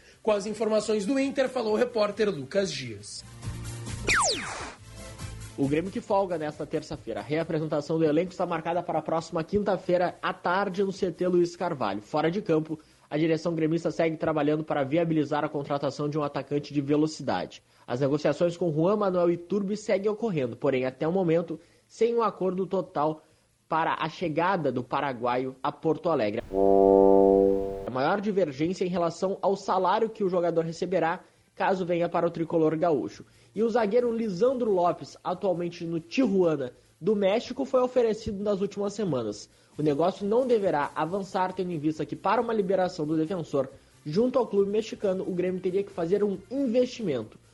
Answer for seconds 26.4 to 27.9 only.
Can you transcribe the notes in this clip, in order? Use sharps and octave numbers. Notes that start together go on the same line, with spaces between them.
G2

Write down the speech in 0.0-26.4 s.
Com as informações do Inter, falou o repórter Lucas Dias. O Grêmio que folga nesta terça-feira. A reapresentação do elenco está marcada para a próxima quinta-feira à tarde no CT Luiz Carvalho. Fora de campo, a direção gremista segue trabalhando para viabilizar a contratação de um atacante de velocidade. As negociações com Juan Manuel Iturbe seguem ocorrendo, porém, até o momento, sem um acordo total para a chegada do paraguaio a Porto Alegre.